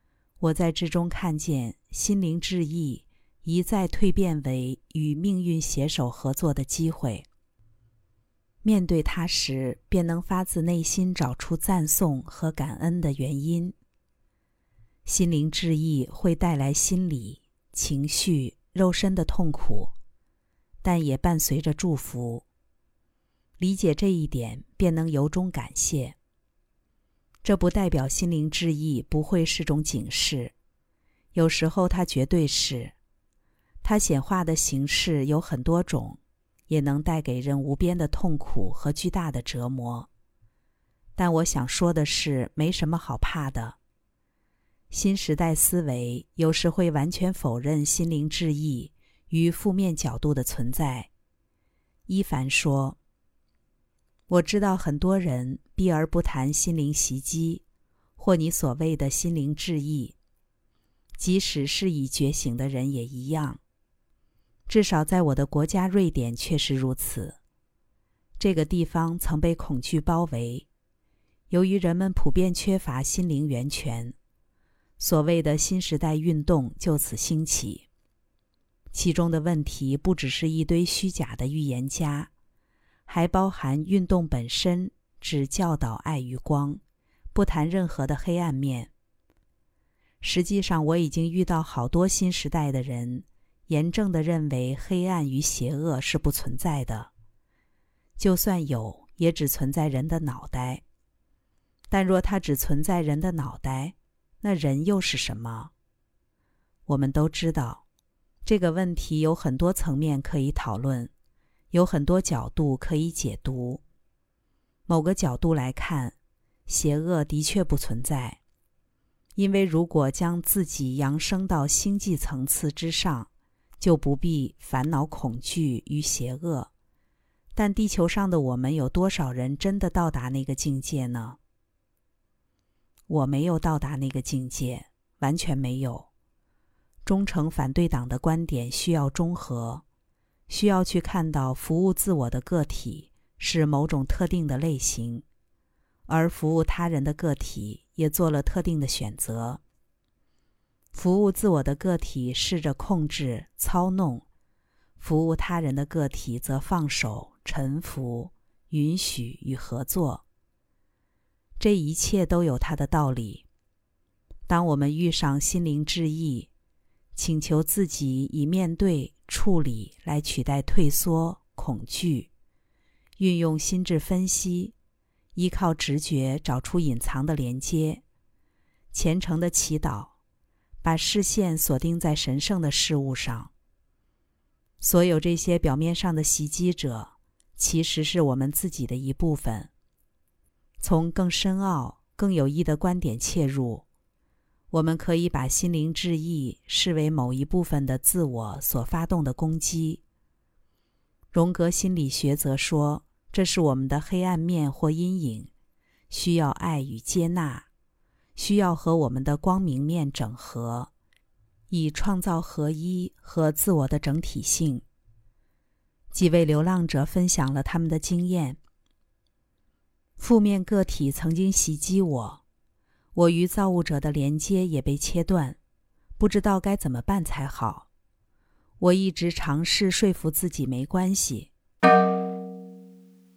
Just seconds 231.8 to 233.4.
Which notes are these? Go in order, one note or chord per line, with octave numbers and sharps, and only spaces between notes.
F#3 C4 A#4 D#5 F#5 D6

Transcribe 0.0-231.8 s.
我在之中看见心灵致意。一再蜕变为与命运携手合作的机会。面对它时，便能发自内心找出赞颂和感恩的原因。心灵致意会带来心理、情绪、肉身的痛苦，但也伴随着祝福。理解这一点，便能由衷感谢。这不代表心灵致意不会是种警示，有时候它绝对是。它显化的形式有很多种，也能带给人无边的痛苦和巨大的折磨。但我想说的是，没什么好怕的。新时代思维有时会完全否认心灵致意与负面角度的存在。伊凡说：“我知道很多人避而不谈心灵袭击，或你所谓的心灵质疑，即使是已觉醒的人也一样。”至少在我的国家瑞典确实如此。这个地方曾被恐惧包围，由于人们普遍缺乏心灵源泉，所谓的新时代运动就此兴起。其中的问题不只是一堆虚假的预言家，还包含运动本身只教导爱与光，不谈任何的黑暗面。实际上，我已经遇到好多新时代的人。严正的认为黑暗与邪恶是不存在的，就算有，也只存在人的脑袋。但若它只存在人的脑袋，那人又是什么？我们都知道，这个问题有很多层面可以讨论，有很多角度可以解读。某个角度来看，邪恶的确不存在，因为如果将自己扬升到星际层次之上，就不必烦恼恐惧与邪恶。但地球上的我们有多少人真的到达那个境界呢？我没有到达那个境界，完全没有。忠诚反对党的观点需要中和，需要去看到服务自我的个体。是某种特定的类型，而服务他人的个体也做了特定的选择。服务自我的个体试着控制、操弄；服务他人的个体则放手、臣服、允许与合作。这一切都有它的道理。当我们遇上心灵质疑，请求自己以面对、处理来取代退缩、恐惧。运用心智分析，依靠直觉找出隐藏的连接，虔诚的祈祷，把视线锁定在神圣的事物上。所有这些表面上的袭击者，其实是我们自己的一部分。从更深奥、更有益的观点切入，我们可以把心灵质疑视为某一部分的自我所发动的攻击。荣格心理学则说。这是我们的黑暗面或阴影，需要爱与接纳，需要和我们的光明面整合，以创造合一和自我的整体性。几位流浪者分享了他们的经验：负面个体曾经袭击我，我与造物者的连接也被切断，不知道该怎么办才好。我一直尝试说服自己没关系。